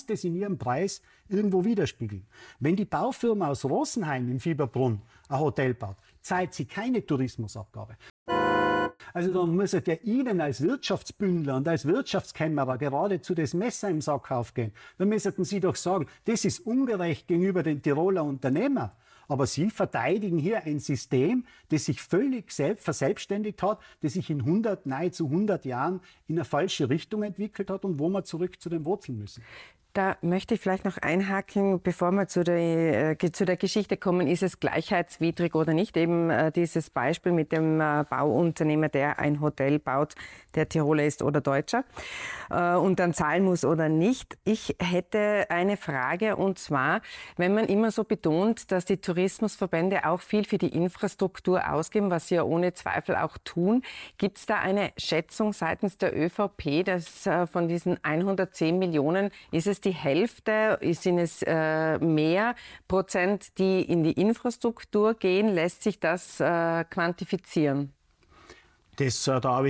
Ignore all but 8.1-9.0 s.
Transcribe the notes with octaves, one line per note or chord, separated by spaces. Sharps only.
D#2 G#2 F4 B4 F#6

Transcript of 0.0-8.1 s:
das in ihrem Preis irgendwo widerspiegeln. Wenn die Baufirma aus Rosenheim im Fieberbrunn ein Hotel baut, zahlt sie keine Tourismusabgabe.